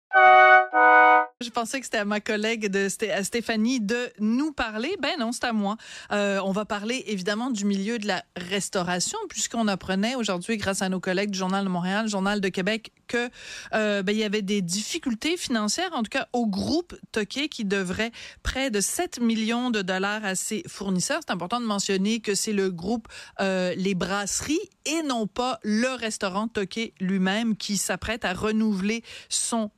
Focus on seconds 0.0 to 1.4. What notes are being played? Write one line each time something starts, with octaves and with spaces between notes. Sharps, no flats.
F#4 D#5 F#5
D#4 B4 F#5